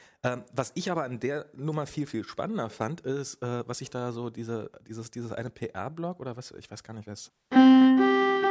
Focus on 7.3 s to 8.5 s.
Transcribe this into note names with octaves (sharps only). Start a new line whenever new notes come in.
C4
G4